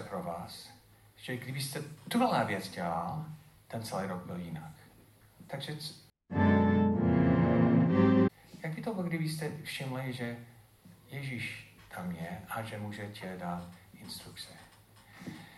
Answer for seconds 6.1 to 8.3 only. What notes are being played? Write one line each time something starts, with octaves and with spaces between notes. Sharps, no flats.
F#2 B2 D3 G#3 A4
F2 A#2 C#3 E3 C4
G#2 F#3 C4 G4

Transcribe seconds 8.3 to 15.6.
jak by to bylo, kdybyste všimli, že Ježíš tam je a že můžete dát instrukce.